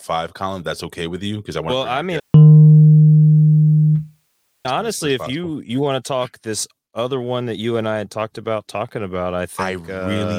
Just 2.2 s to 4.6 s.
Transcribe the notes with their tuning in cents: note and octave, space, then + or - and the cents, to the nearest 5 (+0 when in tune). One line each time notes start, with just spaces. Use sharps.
D#3 -25